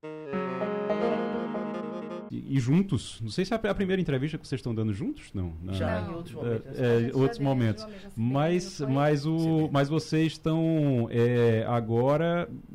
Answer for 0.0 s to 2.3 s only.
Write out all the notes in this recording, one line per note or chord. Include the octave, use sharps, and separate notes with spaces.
D#3
C#3
F#3
C3
G#3
C#3
D#3 G#3
F3 A#3
D#3 G#3
F3
D#3
F3 A#3
D#3
F3 G#3
D#3
F3
D#3
F3
D#3
F3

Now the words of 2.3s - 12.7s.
e, e, juntos. Não sei se é a primeira entrevista que vocês estão dando juntos, não. Já em outros momentos. É, é, outros momentos. Mas, mas, o, mas vocês estão é, agora